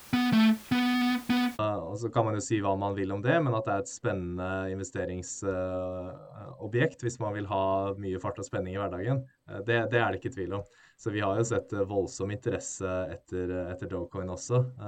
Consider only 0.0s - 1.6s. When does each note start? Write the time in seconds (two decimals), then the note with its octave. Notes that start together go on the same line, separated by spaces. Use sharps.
0.13 B3
0.33 A3
0.72 B3
1.30 B3